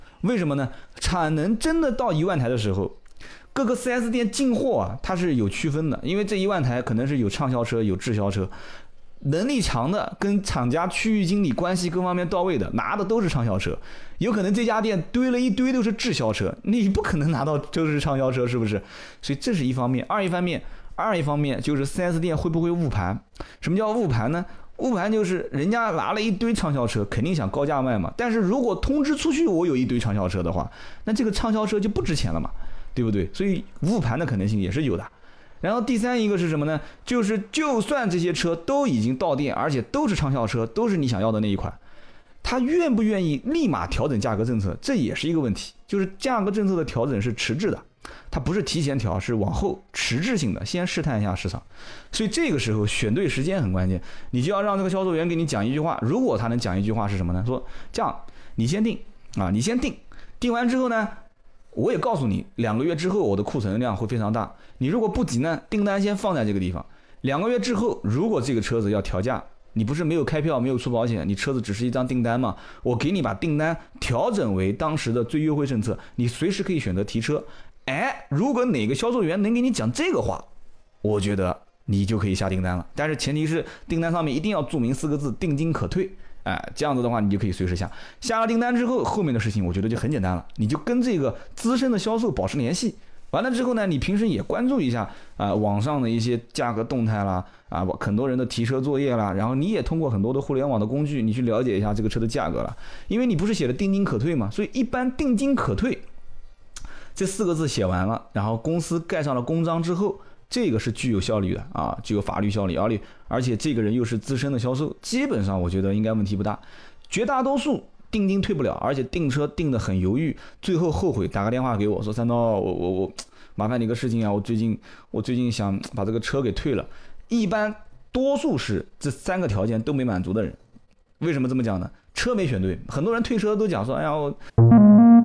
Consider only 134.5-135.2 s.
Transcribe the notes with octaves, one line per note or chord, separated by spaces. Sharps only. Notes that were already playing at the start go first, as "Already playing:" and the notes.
A#2
A#3
G#3
A#3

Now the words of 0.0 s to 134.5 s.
为什么呢？产能真的到一万台的时候，各个 4S 店进货啊，它是有区分的。因为这一万台可能是有畅销车，有滞销车，能力强的跟厂家区域经理关系各方面到位的，拿的都是畅销车。有可能这家店堆了一堆都是滞销车，你不可能拿到都是畅销车，是不是？所以这是一方面。二一方面，二一方面就是 4S 店会不会误盘？什么叫误盘呢？误盘就是人家拿了一堆畅销车，肯定想高价卖嘛。但是如果通知出去我有一堆畅销车的话，那这个畅销车就不值钱了嘛，对不对？所以误盘的可能性也是有的。然后第三一个是什么呢？就是就算这些车都已经到店，而且都是畅销车，都是你想要的那一款，他愿不愿意立马调整价格政策，这也是一个问题。就是价格政策的调整是迟滞的，它不是提前调，是往后迟滞性的，先试探一下市场。所以这个时候选对时间很关键，你就要让这个销售员给你讲一句话。如果他能讲一句话是什么呢？说这样，你先定啊，你先定，定完之后呢，我也告诉你，两个月之后我的库存量会非常大。你如果不急呢，订单先放在这个地方。两个月之后，如果这个车子要调价。你不是没有开票，没有出保险，你车子只是一张订单吗？我给你把订单调整为当时的最优惠政策，你随时可以选择提车。哎，如果哪个销售员能给你讲这个话，我觉得你就可以下订单了。但是前提是订单上面一定要注明四个字“定金可退”。哎，这样子的话，你就可以随时下。下了订单之后，后面的事情我觉得就很简单了，你就跟这个资深的销售保持联系。完了之后呢，你平时也关注一下啊，网上的一些价格动态啦，啊，很多人的提车作业啦，然后你也通过很多的互联网的工具，你去了解一下这个车的价格了。因为你不是写的定金可退嘛，所以一般定金可退这四个字写完了，然后公司盖上了公章之后，这个是具有效率的啊，具有法律效力，而且而且这个人又是资深的销售，基本上我觉得应该问题不大。绝大多数定金退不了，而且订车订的很犹豫，最后后悔，打个电话给我说三刀，我我我。麻烦你个事情啊！我最近我最近想把这个车给退了。一般多数是这三个条件都没满足的人。为什么这么讲呢？车没选对，很多人退车都讲说：“哎呀，我